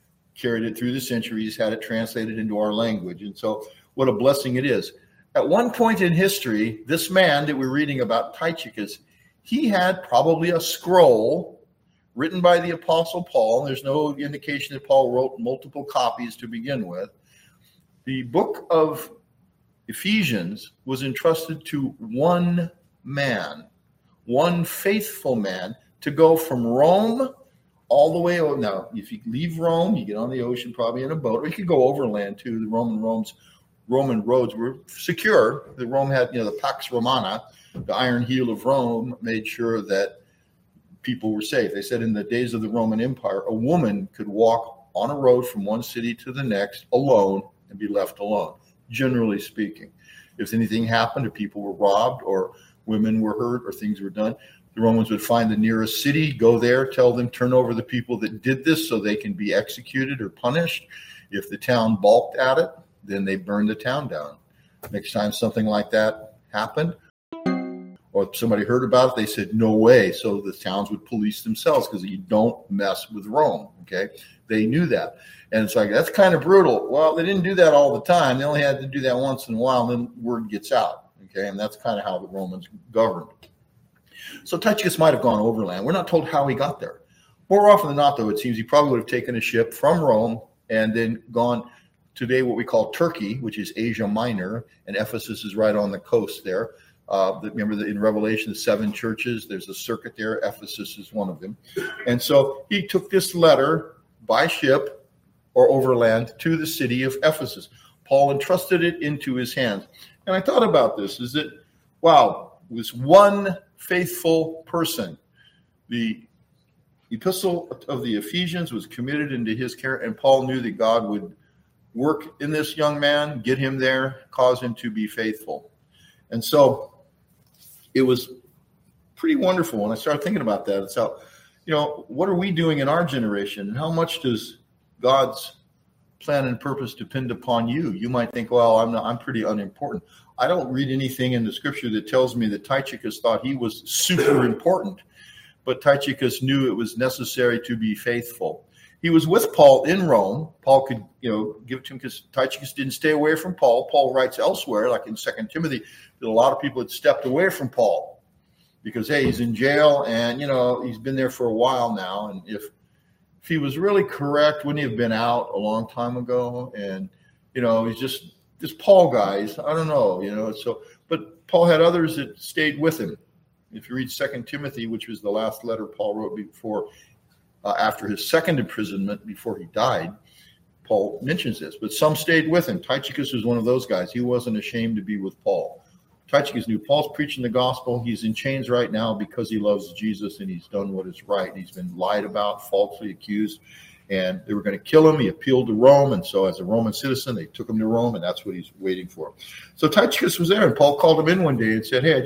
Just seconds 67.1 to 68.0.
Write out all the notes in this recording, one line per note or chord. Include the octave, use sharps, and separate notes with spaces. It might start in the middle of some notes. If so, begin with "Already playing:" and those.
E4
F#3 C4 F#4 D#5 G5 C7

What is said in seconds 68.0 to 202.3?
or somebody heard about it, they said, no way. So the towns would police themselves because you don't mess with Rome. Okay. They knew that. And it's like, that's kind of brutal. Well, they didn't do that all the time. They only had to do that once in a while, and then word gets out. Okay. And that's kind of how the Romans governed. So Tychicus might have gone overland. We're not told how he got there. More often than not, though, it seems he probably would have taken a ship from Rome and then gone today what we call Turkey, which is Asia Minor, and Ephesus is right on the coast there. Uh, remember that in Revelation, the seven churches, there's a circuit there. Ephesus is one of them. And so he took this letter by ship or overland to the city of Ephesus. Paul entrusted it into his hands. And I thought about this is that, wow, was one faithful person. The epistle of the Ephesians was committed into his care, and Paul knew that God would work in this young man, get him there, cause him to be faithful. And so it was pretty wonderful when I started thinking about that. It's how, you know, what are we doing in our generation? And how much does God's plan and purpose depend upon you? You might think, well, I'm not, I'm pretty unimportant. I don't read anything in the scripture that tells me that Tychicus thought he was super important, but Tychicus knew it was necessary to be faithful. He was with Paul in Rome. Paul could, you know, give it to him because Tychicus didn't stay away from Paul. Paul writes elsewhere, like in Second Timothy, that a lot of people had stepped away from Paul because hey, he's in jail and you know he's been there for a while now. And if if he was really correct, wouldn't he have been out a long time ago? And you know, he's just this Paul guys. I don't know, you know. So, but Paul had others that stayed with him. If you read Second Timothy, which was the last letter Paul wrote before uh, after his second imprisonment before he died, Paul mentions this. But some stayed with him. Tychicus was one of those guys. He wasn't ashamed to be with Paul. Tychicus knew Paul's preaching the gospel. He's in chains right now because he loves Jesus and he's done what is right. He's been lied about, falsely accused, and they were going to kill him. He appealed to Rome, and so as a Roman citizen, they took him to Rome, and that's what he's waiting for. So Tychicus was there, and Paul called him in one day and said, "Hey, I